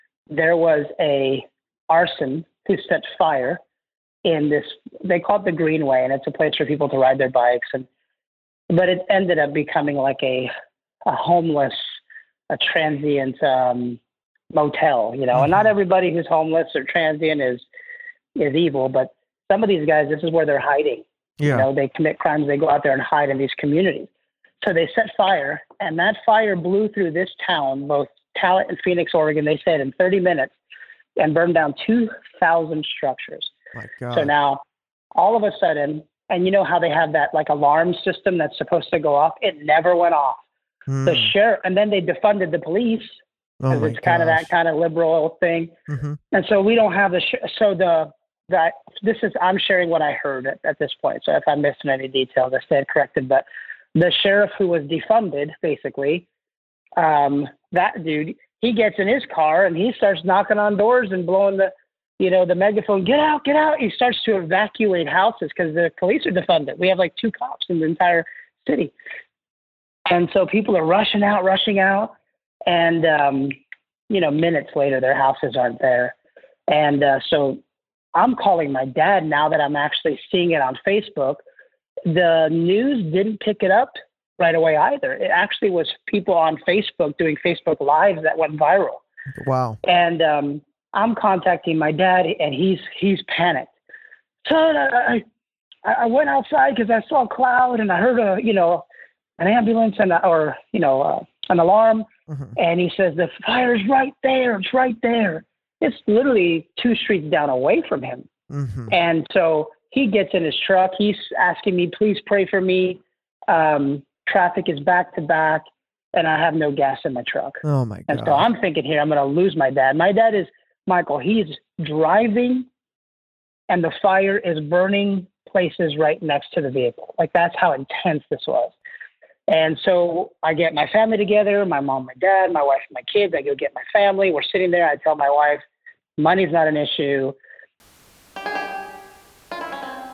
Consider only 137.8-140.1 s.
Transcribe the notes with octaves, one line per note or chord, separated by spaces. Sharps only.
G4
G#4
G4
F4
E4
C#4
C4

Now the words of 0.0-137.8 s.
there was a arson who set fire in this, they call it the Greenway, and it's a place for people to ride their bikes. And, but it ended up becoming like a, a homeless, a transient um, motel, you know, mm-hmm. and not mm-hmm. everybody who's homeless or transient is, is evil, but some of these guys, this is where they're hiding. Yeah. You know, they commit crimes, they go out there and hide in these communities. So they set fire, and that fire blew through this town, both Talent and Phoenix, Oregon, they said in 30 minutes, and burned down 2,000 structures. My God. So now, all of a sudden, and you know how they have that like alarm system that's supposed to go off? It never went off. Mm. The sheriff, and then they defunded the police because oh it's kind of that kind of liberal thing. Mm-hmm. And so we don't have the sh- so the that this is I'm sharing what I heard at, at this point. So if I'm missing any details, I stand corrected. But the sheriff who was defunded, basically, um, that dude, he gets in his car and he starts knocking on doors and blowing the, you know, the megaphone, get out, get out. He starts to evacuate houses because the police are defunded. We have like two cops in the entire city. And so people are rushing out, rushing out. And, um, you know, minutes later, their houses aren't there. And uh, so I'm calling my dad now that I'm actually seeing it on Facebook. The news didn't pick it up right away either. It actually was people on Facebook doing Facebook Lives that went viral. Wow. And um, I'm contacting my dad, and he's he's panicked. Son, I I, went outside because I saw a cloud, and I heard a you know an ambulance and a, or you know uh, an alarm, Mhm. and he says the fire's right there. It's right there. It's literally two streets down away from him. Mhm. And so he gets in his truck. He's asking me, please pray for me. Um, traffic is back to back, and I have no gas in my truck. Oh my And god. so I'm thinking here, I'm going to lose my dad. My dad is, Michael, he's driving, and the fire is burning places right next to the vehicle. Like that's how intense this was. And so I get my family together my mom, my dad, my wife, my kids. I go get my family. We're sitting there. I tell my wife, money's not an issue.